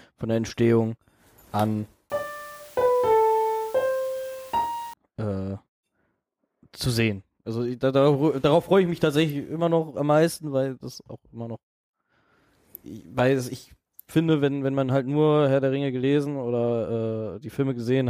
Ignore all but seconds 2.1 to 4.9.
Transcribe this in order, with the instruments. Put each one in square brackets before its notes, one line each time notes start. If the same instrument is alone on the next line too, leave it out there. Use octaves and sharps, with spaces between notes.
[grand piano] D5
B4
A4
C5
A#5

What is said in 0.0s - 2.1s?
von der Entstehung an